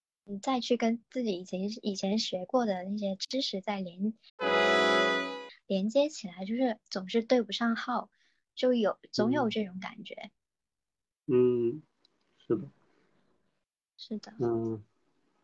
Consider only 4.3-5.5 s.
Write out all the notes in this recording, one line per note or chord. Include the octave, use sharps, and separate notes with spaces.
G#2 F#3 C#4 E4 G#4 B4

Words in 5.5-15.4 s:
连接起来，就是总是对不上号，就有总有这种感觉。嗯，是的，是的。嗯，